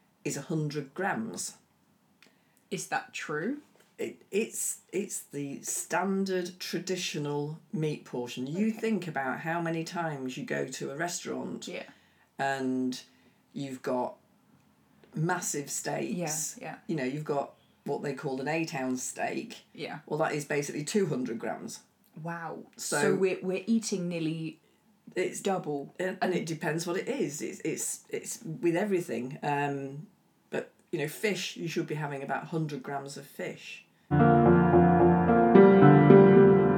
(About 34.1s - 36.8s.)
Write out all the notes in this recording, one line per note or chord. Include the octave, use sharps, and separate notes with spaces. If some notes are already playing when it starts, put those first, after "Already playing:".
Already playing: F2 D3
A#3
F2
F2
F2
A#3
G3
D3
G3
G3